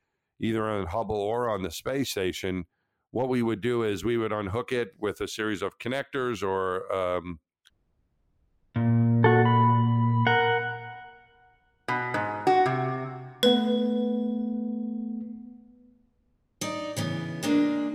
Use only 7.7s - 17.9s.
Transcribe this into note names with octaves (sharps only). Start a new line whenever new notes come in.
A#2
F#4 A4
B5
A#4 F#5
B2
G#2
F#4
C3
A3 B3 B4
D#4 D5
C#3 E3 B3
G#3 A#3 D4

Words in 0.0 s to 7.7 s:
either on Hubble or on the space station, what we would do is we would unhook it with a series of connectors or um,